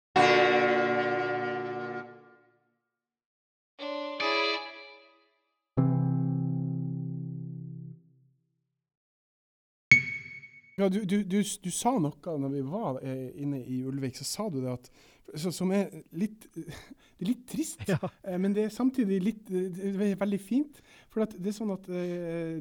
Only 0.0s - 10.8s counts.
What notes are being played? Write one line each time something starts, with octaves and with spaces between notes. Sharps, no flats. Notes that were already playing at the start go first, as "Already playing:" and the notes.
A#2 D3 F#4
D4 C#5 C6
E4 G#4 C#5 D5
C3 E3 C4
C#7